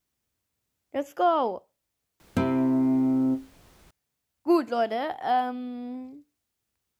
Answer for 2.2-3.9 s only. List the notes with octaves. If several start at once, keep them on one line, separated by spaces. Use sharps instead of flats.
C3 C4 E4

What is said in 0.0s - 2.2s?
Let's go.